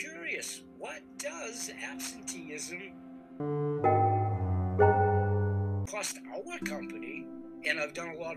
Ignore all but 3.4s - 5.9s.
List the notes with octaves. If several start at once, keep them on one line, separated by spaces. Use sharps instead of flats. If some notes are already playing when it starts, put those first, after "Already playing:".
Already playing: D3
G#2 F#4 A#4 D#5 G5
F#2
G2 G#4 C5 D#5 G5 A#5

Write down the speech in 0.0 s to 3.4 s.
curious, what does absenteeism